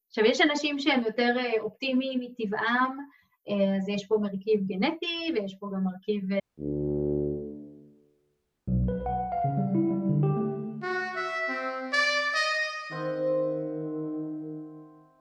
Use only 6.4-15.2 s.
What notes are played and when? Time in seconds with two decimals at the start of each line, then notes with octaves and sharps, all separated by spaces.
6.59 D2
8.68 B1
8.88 B4
9.06 F#5
9.32 F5
9.44 C#3
9.57 G3
9.75 E4
9.90 G3
10.09 D3
10.23 G4
10.37 A3
10.82 F#4
11.16 E5
11.49 C4
11.93 D5
12.34 D#5
12.91 D#3 C4 E5 F#5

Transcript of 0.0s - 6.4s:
עכשיו, יש אנשים שהם יותר אה, אופטימיים מטבעם, אה, אז יש פה מרכיב גנטי, ויש פה גם מרכיב